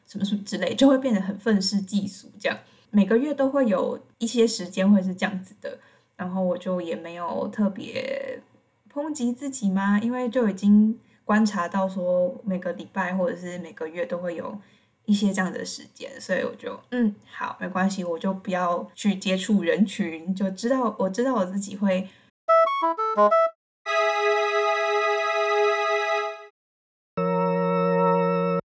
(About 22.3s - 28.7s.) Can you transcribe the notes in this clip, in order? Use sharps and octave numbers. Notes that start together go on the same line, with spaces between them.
E5
C#6
E4
A4
G#3
E5
G#4 E5 D#6 B6
F3 A#4 C#5 A#5 E6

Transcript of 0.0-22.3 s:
什么什么之类，就会变得很愤世嫉俗，这样每个月都会有一些时间会是这样子的。然后我就也没有特别抨击自己嘛，因为就已经观察到说每个礼拜或者是每个月都会有一些这样的时间，所以我就嗯好没关系，我就不要去接触人群，就知道我知道我自己会